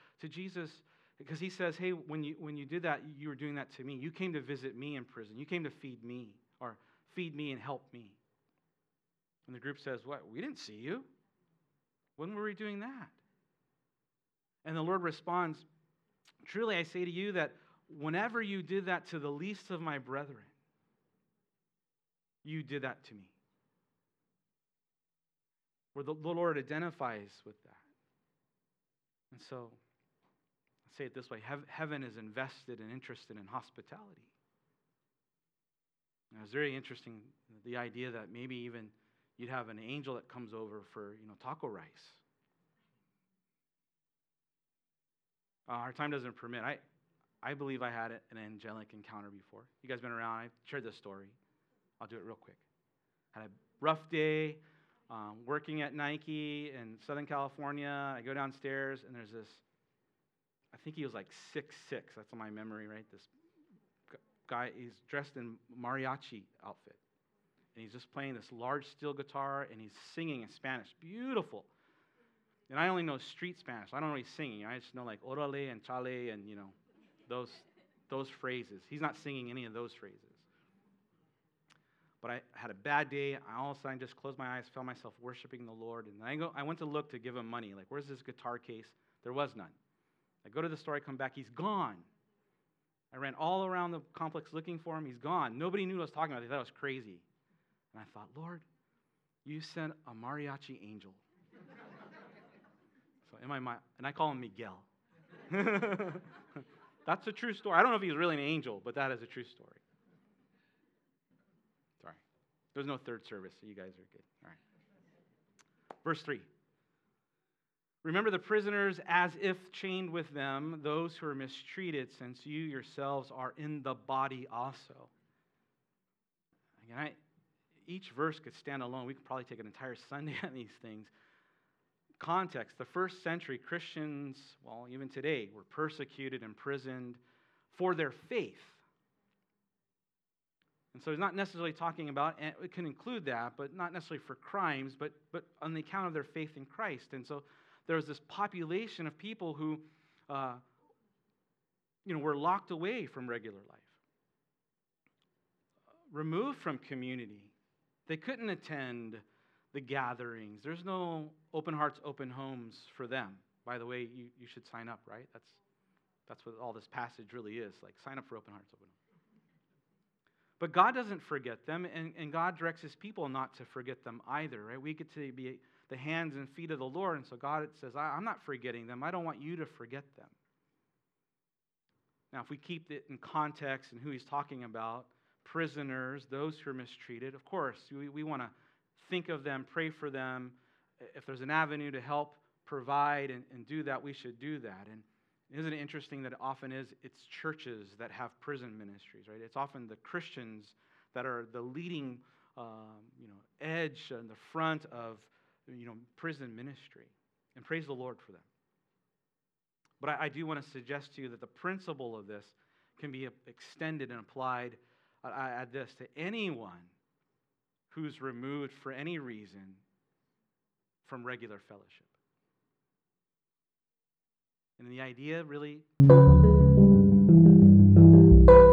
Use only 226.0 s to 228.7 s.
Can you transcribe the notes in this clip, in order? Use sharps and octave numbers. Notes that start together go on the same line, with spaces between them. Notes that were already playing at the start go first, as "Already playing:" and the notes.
Already playing: C#3
F3 B4
D2
G#3
C#3
G3
G2
G2
E3
G3
G2
G2
E3
G3
B1
B4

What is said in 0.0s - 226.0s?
to Jesus, because he says, Hey, when you, when you did that, you were doing that to me. You came to visit me in prison. You came to feed me. Or feed me and help me. And the group says, What? We didn't see you. When were we doing that? And the Lord responds, Truly I say to you that whenever you did that to the least of my brethren, you did that to me. Where the, Lord identifies with that. And so, I say it this way heaven is invested and interested in hospitality. And it was very interesting the idea that maybe even you'd have an angel that comes over for you know taco rice. Uh, our time doesn't permit. I, I believe I had an angelic encounter before. You guys been around? I shared this story. I'll do it real quick. Had a rough day um, working at Nike in Southern California. I go downstairs and there's this. I think he was like six six. That's my memory, right? This guy, he's dressed in mariachi outfit. And he's just playing this large steel guitar and he's singing in Spanish. Beautiful. And I only know street Spanish. I don't know he's singing. I just know like orale and chale and, you know, those, those phrases. He's not singing any of those phrases. But I had a bad day. I all of a sudden just closed my eyes, felt myself worshiping the Lord. And I, go, I went to look to give him money. Like, where's this guitar case? There was none. I go to the store, I come back, he's gone. I ran all around the complex looking for him. He's gone. Nobody knew what I was talking about. They thought I was crazy. And I thought, Lord, you sent a mariachi angel. so in my mind, and I call him Miguel. That's a true story. I don't know if he's really an angel, but that is a true story. There's no third service, so you guys are good. All right. Verse 3 Remember the prisoners as if chained with them, those who are mistreated, since you yourselves are in the body also. Again, I, each verse could stand alone. We could probably take an entire Sunday on these things. Context the first century Christians, well, even today, were persecuted, imprisoned for their faith. And so he's not necessarily talking about, and it can include that, but not necessarily for crimes, but, but on the account of their faith in Christ. And so there was this population of people who, uh, you know, were locked away from regular life, removed from community. They couldn't attend the gatherings. There's no open hearts, open homes for them. By the way, you, you should sign up, right? That's, that's what all this passage really is. Like, sign up for open hearts, open homes. But God doesn't forget them, and, and God directs his people not to forget them either, right? We get to be the hands and feet of the Lord. And so God says, I'm not forgetting them. I don't want you to forget them. Now, if we keep it in context and who he's talking about, prisoners, those who are mistreated, of course, we, we want to think of them, pray for them. If there's an avenue to help provide and, and do that, we should do that. And isn't it interesting that it often is it's churches that have prison ministries, right? It's often the Christians that are the leading um, you know, edge and the front of you know, prison ministry. And praise the Lord for them. But I, I do want to suggest to you that the principle of this can be extended and applied. Add this to anyone who's removed for any reason from regular fellowship. And the idea, really,